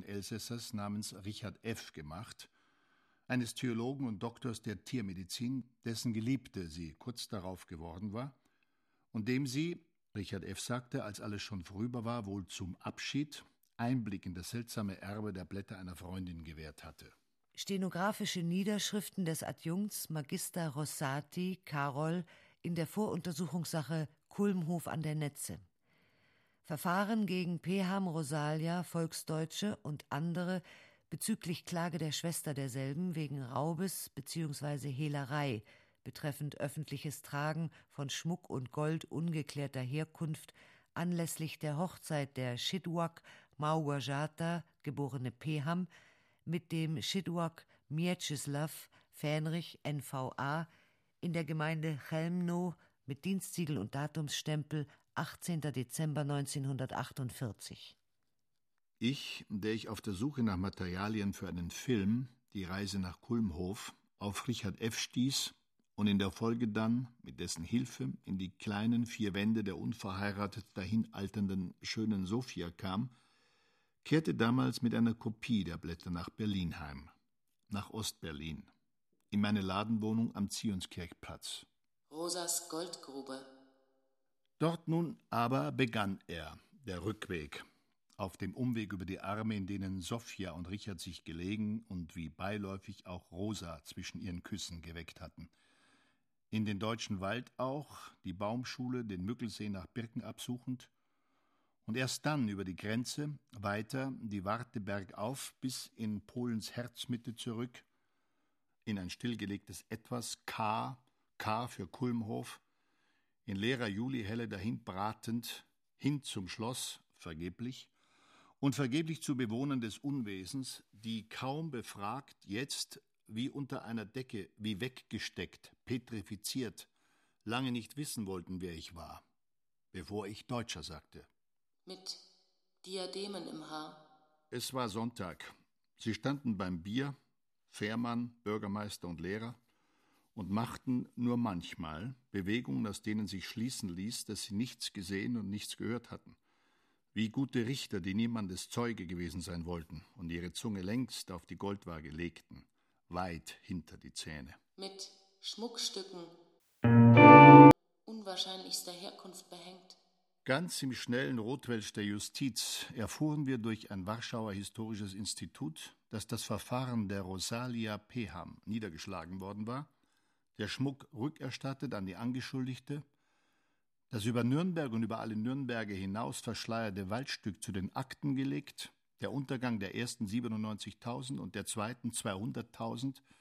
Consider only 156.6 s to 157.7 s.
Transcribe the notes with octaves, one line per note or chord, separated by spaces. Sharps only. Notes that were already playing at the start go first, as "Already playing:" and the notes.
A#2
C#3 D4 F4 A4 B4 D5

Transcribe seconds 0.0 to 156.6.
Elsässers namens Richard F. gemacht, eines Theologen und Doktors der Tiermedizin, dessen Geliebte sie kurz darauf geworden war, und dem sie, Richard F. sagte, als alles schon vorüber war, wohl zum Abschied Einblick in das seltsame Erbe der Blätter einer Freundin gewährt hatte. Stenografische Niederschriften des Adjunkts Magister Rossati Karol in der Voruntersuchungssache Kulmhof an der Netze. Verfahren gegen Peham Rosalia, Volksdeutsche und andere bezüglich Klage der Schwester derselben wegen Raubes bzw. Hehlerei betreffend öffentliches Tragen von Schmuck und Gold ungeklärter Herkunft anlässlich der Hochzeit der Shidwak Mauwajata, geborene Peham, mit dem Shidwak Mieczysław Fähnrich NVA in der Gemeinde Chelmno mit Dienstsiegel und Datumsstempel 18. Dezember 1948. Ich, der ich auf der Suche nach Materialien für einen Film, die Reise nach Kulmhof, auf Richard F. stieß und in der Folge dann, mit dessen Hilfe, in die kleinen vier Wände der unverheiratet dahin alternden schönen Sophia kam, kehrte damals mit einer Kopie der Blätter nach Berlin heim, nach Ostberlin, in meine Ladenwohnung am Zionskirchplatz. Rosas Goldgrube. Dort nun aber begann er, der Rückweg, auf dem Umweg über die Arme, in denen Sophia und Richard sich gelegen und wie beiläufig auch Rosa zwischen ihren Küssen geweckt hatten– in den deutschen Wald auch, die Baumschule, den Müggelsee nach Birken absuchend. Und erst dann über die Grenze weiter die Warte bergauf bis in Polens Herzmitte zurück, in ein stillgelegtes Etwas, K, K für Kulmhof, in leerer Julihelle dahin bratend, hin zum Schloss, vergeblich, und vergeblich zu Bewohnern des Unwesens, die kaum befragt jetzt wie unter einer Decke, wie weggesteckt, petrifiziert, lange nicht wissen wollten, wer ich war, bevor ich Deutscher sagte. Mit Diademen im Haar. Es war Sonntag. Sie standen beim Bier, Fährmann, Bürgermeister und Lehrer, und machten nur manchmal Bewegungen, aus denen sich schließen ließ, dass sie nichts gesehen und nichts gehört hatten. Wie gute Richter, die niemandes Zeuge gewesen sein wollten und ihre Zunge längst auf die Goldwaage legten weit hinter die Zähne. Mit Schmuckstücken